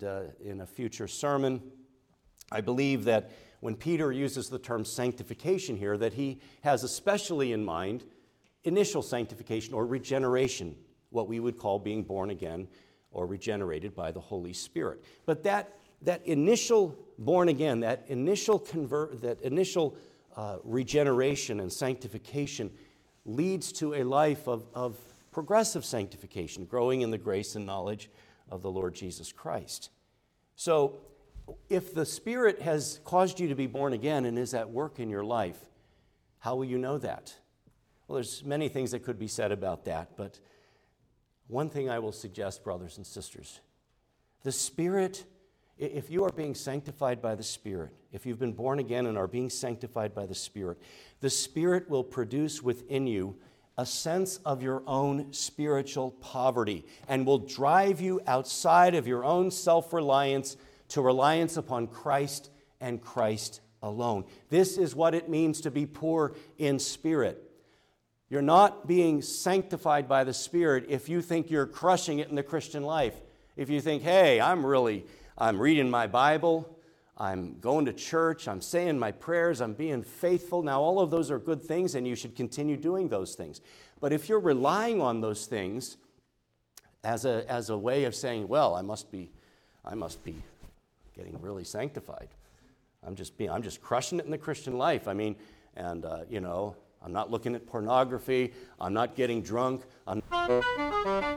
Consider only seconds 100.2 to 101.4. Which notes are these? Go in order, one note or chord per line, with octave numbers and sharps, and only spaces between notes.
F4
B2
B4
D4
G#4
G3
D4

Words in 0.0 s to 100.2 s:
uh, in a future sermon. I believe that when Peter uses the term sanctification here, that he has especially in mind initial sanctification or regeneration, what we would call being born again or regenerated by the Holy Spirit. But that, that initial born again, that initial convert, that initial uh, regeneration and sanctification leads to a life of, of progressive sanctification, growing in the grace and knowledge of the Lord Jesus Christ. So, if the Spirit has caused you to be born again and is at work in your life, how will you know that? Well, there's many things that could be said about that, but one thing I will suggest, brothers and sisters the Spirit, if you are being sanctified by the Spirit, if you've been born again and are being sanctified by the Spirit, the Spirit will produce within you a sense of your own spiritual poverty and will drive you outside of your own self reliance to reliance upon Christ and Christ alone. This is what it means to be poor in spirit. You're not being sanctified by the Spirit if you think you're crushing it in the Christian life. If you think, hey, I'm really, I'm reading my Bible, I'm going to church, I'm saying my prayers, I'm being faithful. Now, all of those are good things, and you should continue doing those things. But if you're relying on those things as a, as a way of saying, well, I must be, I must be getting really sanctified. I'm just being, I'm just crushing it in the Christian life. I mean, and uh, you know, I'm not looking at pornography. I'm not getting drunk. I'm